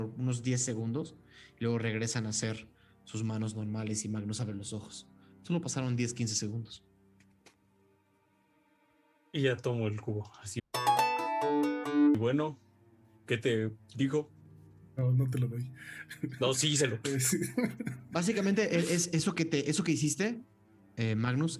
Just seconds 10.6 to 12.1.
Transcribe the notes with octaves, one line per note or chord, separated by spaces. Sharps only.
B2 A5
G#5
B3 A5
E4
D3
B3
D3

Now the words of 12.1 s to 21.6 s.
bueno, ¿qué te digo? No, no te lo doy. No, sí, se lo. Básicamente, e- es, eso, que te, eso que hiciste, eh, Magnus,